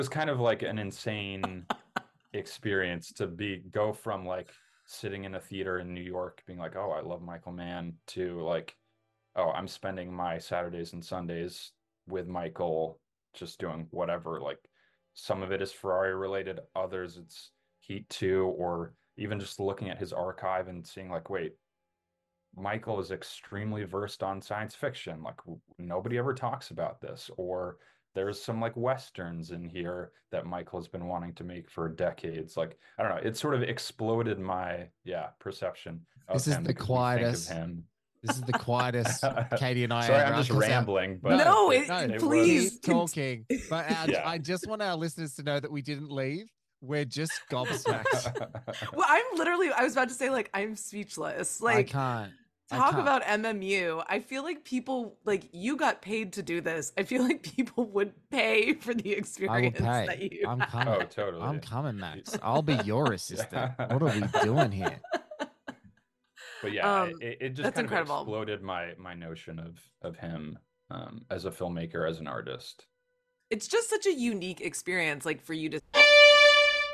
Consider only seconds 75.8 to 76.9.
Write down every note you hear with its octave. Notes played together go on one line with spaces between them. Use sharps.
D5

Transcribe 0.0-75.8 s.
was kind of like an insane experience to be go from like sitting in a theater in New York being like, "Oh, I love Michael Mann," to like oh, I'm spending my Saturdays and Sundays with Michael, just doing whatever. Like some of it is Ferrari related, others it's Heat 2, or even just looking at his archive and seeing, like, wait, Michael is extremely versed on science fiction. Like nobody ever talks about this. Or there's some like westerns in here that Michael has been wanting to make for decades. Like I don't know, it sort of exploded my yeah perception. this is the quietest. This is the quietest Katie and I. Sorry, I'm just rambling. But no, it, no please keep talking. But our, yeah. I just want our listeners to know that we didn't leave. We're just gobsmacked. well, I'm literally. I was about to say, like, I'm speechless. Like, I can't talk about MMU. I feel like people like you got paid to do this. I feel like people would pay for the experience that you. I'm coming. Oh, totally. I'm coming, Max. I'll be your assistant. What are we doing here? But yeah, um, it, it, just that's kind incredible. of exploded my my notion of of him um, as a filmmaker, as an artist. It's just such a unique experience, like for you to